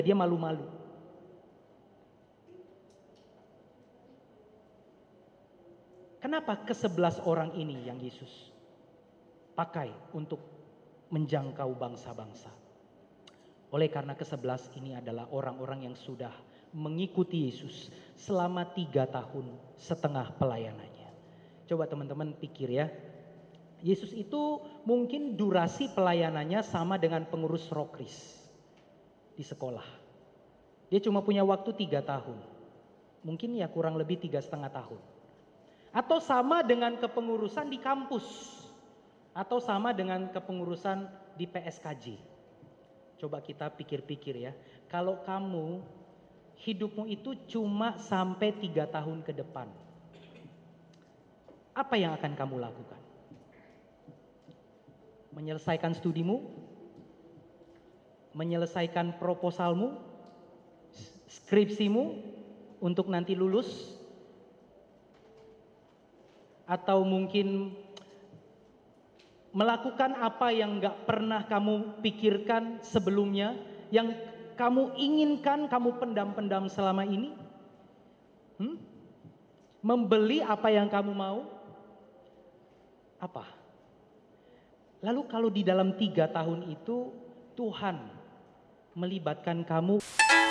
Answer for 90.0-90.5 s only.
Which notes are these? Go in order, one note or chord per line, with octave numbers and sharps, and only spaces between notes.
A5
C#4 E4 A4 G#5 B5